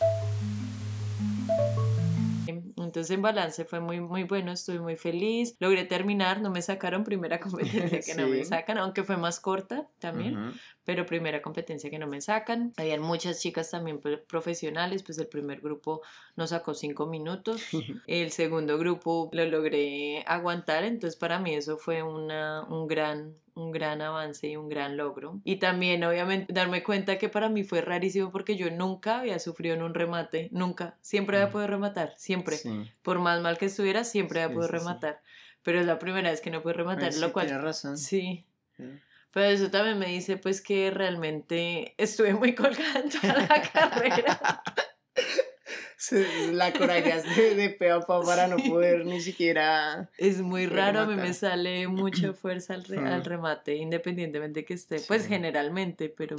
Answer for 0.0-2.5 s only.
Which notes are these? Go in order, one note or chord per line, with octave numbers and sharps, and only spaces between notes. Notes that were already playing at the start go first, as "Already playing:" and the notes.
G#2 E5
G#2
G#3
B3
G#2
G#2
G#3
B3
E5
A2 D5
A2
E3
A3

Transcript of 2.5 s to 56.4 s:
Entonces, en balance fue muy, muy bueno, estuve muy feliz, logré terminar, no me sacaron primera competencia que no me sacan, aunque fue más corta también. Pero primera competencia que no me sacan. Habían muchas chicas también pro- profesionales, pues el primer grupo nos sacó cinco minutos, el segundo grupo lo logré aguantar, entonces para mí eso fue una, un gran un gran avance y un gran logro. Y también obviamente darme cuenta que para mí fue rarísimo porque yo nunca había sufrido en un remate, nunca, siempre había Mm. podido rematar, siempre. Sí. Por más mal que estuviera, siempre había Sí, podido sí, rematar. Pero es la primera vez que no pude rematar, Pues sí, lo cual... tienes razón. Sí. Pero eso también me dice pues que realmente estuve muy colgada en toda la carrera. La corajeaste de pe a pa para no poder ni siquiera. Es muy raro, a mí me sale mucha fuerza al, re- Ujú. al remate, independientemente que esté, pues Sí. generalmente, pero...